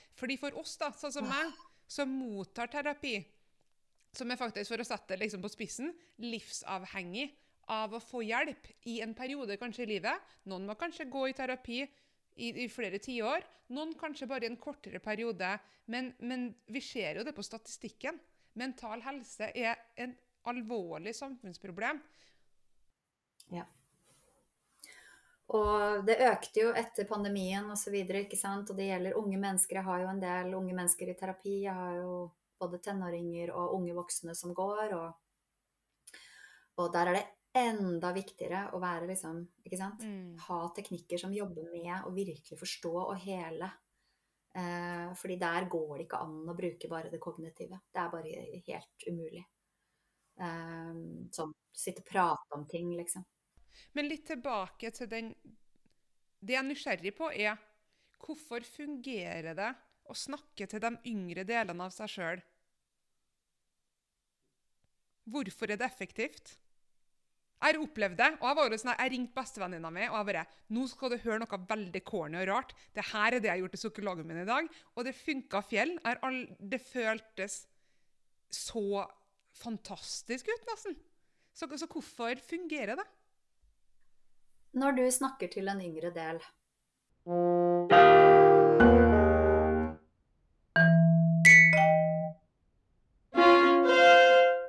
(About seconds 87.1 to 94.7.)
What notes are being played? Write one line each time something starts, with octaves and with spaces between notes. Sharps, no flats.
F3
A#2 D#3 G4 F5
D#2 B3 F#6
G#3 G4
E3
B6 C#7
D#5 G5
C#4 F4
C5 F5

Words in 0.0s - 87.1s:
Fordi for oss, da, sånn som meg, som mottar terapi, som er faktisk, for å sette det liksom på spissen, livsavhengig av å få hjelp i en periode kanskje i livet. Noen må kanskje gå i terapi i, i flere tiår, noen kanskje bare i en kortere periode. Men, men, vi ser jo det på statistikken. Mental helse er en alvorlig samfunnsproblem. Ja. Og det økte jo etter pandemien osv. sant? og det gjelder unge mennesker. Jeg har jo en del unge mennesker i terapi. Jeg har jo både tenåringer og unge voksne som går. Og, og der er det enda viktigere å være liksom Ikke sant? Mm. Ha teknikker som jobber med å virkelig forstå og hele. Eh, fordi der går det ikke an å bruke bare det kognitive. Det er bare helt umulig. Eh, sånn sitte og prate om ting, liksom. Men litt tilbake til den Det jeg er nysgjerrig på, er hvorfor fungerer det å snakke til de yngre delene av seg sjøl? Hvorfor er det effektivt? Jeg har opplevd det. og Jeg var jo sånn, jeg ringte bestevenninna mi og jeg bare Nå skal du høre noe veldig corny og rart. Det her er det jeg har gjort til psykologen min i dag. Og det funka fjell. Det føltes så fantastisk ut, nesten. Så, så, hvorfor fungerer det? Når du snakker til en yngre del,